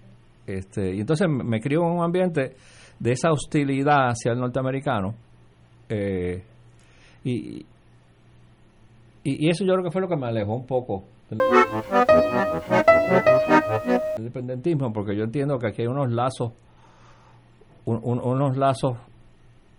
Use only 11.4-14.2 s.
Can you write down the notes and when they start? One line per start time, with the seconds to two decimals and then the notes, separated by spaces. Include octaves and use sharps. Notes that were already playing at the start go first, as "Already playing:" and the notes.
Already playing: C5
11.50 B3 F#4 A4
11.69 A2
11.89 G3 B3
12.09 E2 D#5
12.29 B2 G3
12.48 E2
12.68 B2 F#3 A3 D#4
12.88 E2 E5
13.08 C3 F#3 A3
13.26 C3 D#5
13.47 D#3 G3 B3 D#4
13.66 A2
13.86 F#3 B3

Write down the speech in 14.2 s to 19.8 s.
independentismo porque yo entiendo que aquí hay unos lazos un- un- unos lazos